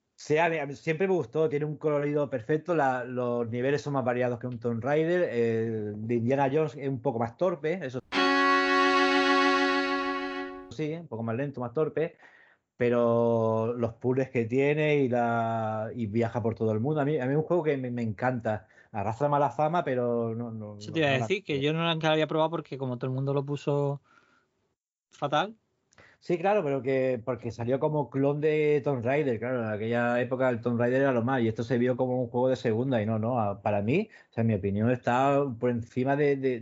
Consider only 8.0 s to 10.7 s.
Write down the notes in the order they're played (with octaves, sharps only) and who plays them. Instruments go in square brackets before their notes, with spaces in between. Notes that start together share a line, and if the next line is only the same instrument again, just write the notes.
[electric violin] C#4 F#4